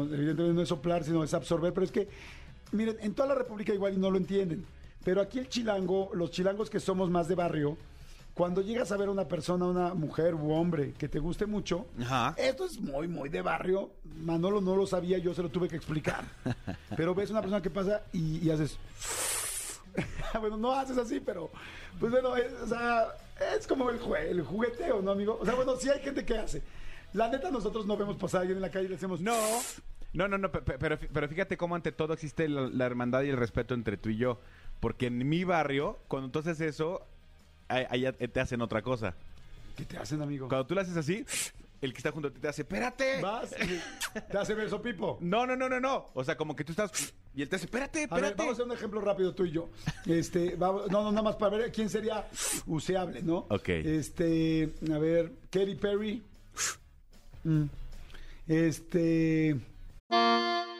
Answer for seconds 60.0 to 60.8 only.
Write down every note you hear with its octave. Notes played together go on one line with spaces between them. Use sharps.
A#3 F4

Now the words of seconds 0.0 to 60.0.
evidentemente no es soplar, sino es absorber, pero es que, miren, en toda la República igual y no lo entienden, pero aquí el chilango, los chilangos que somos más de barrio, cuando llegas a ver a una persona, una mujer u hombre que te guste mucho, Ajá. esto es muy, muy de barrio, Manolo no lo sabía, yo se lo tuve que explicar, pero ves una persona que pasa y, y haces... bueno, no haces así, pero pues bueno, es, o sea, es como el, jue- el jugueteo, ¿no, amigo? O sea, bueno, sí hay gente que hace. La neta, nosotros no vemos pasar a alguien en la calle y le hacemos... No, no, no, no, pe- pe- pero, pero fíjate cómo ante todo existe la, la hermandad y el respeto entre tú y yo. Porque en mi barrio, cuando tú haces eso, allá te hacen otra cosa. ¿Qué te hacen, amigo? Cuando tú lo haces así, el que está junto a ti te hace, espérate. Vas te hace beso pipo. No, no, no, no, no. O sea, como que tú estás y él te hace, espérate, A espérate. ver, vamos a hacer un ejemplo rápido tú y yo. Este, vamos, no, no, nada más para ver quién sería useable, ¿no? Ok. Este, a ver, Katy Perry. Mm. Este,